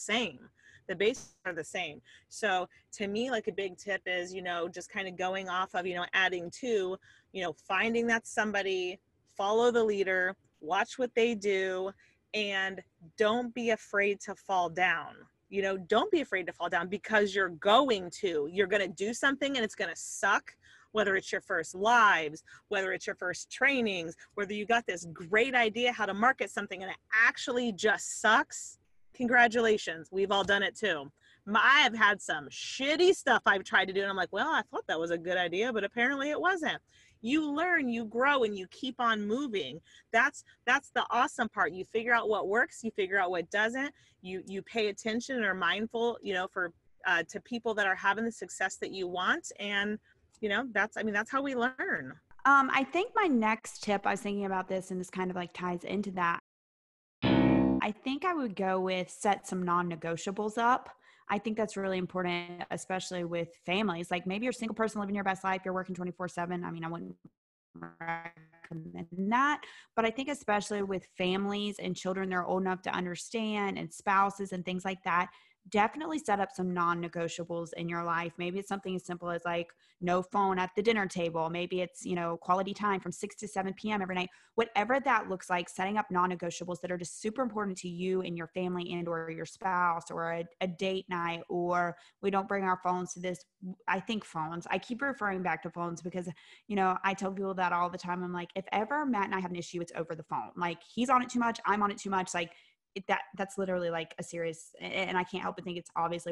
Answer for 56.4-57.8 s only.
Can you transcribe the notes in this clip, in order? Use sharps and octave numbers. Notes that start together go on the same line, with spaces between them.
C2 B2 D#3 F#3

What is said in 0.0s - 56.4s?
same. The basics are the same. So to me like a big tip is you know just kind of going off of you know adding to you know finding that somebody follow the leader watch what they do and don't be afraid to fall down. You know don't be afraid to fall down because you're going to. You're going to do something and it's going to suck whether it's your first lives whether it's your first trainings whether you got this great idea how to market something and it actually just sucks. Congratulations we've all done it too. I have had some shitty stuff I've tried to do, and I'm like, well, I thought that was a good idea, but apparently it wasn't you learn you grow and you keep on moving that's that's the awesome part you figure out what works you figure out what doesn't you you pay attention and are mindful you know for uh, to people that are having the success that you want and you know that's i mean that's how we learn um, I think my next tip, I was thinking about this and this kind of like ties into that.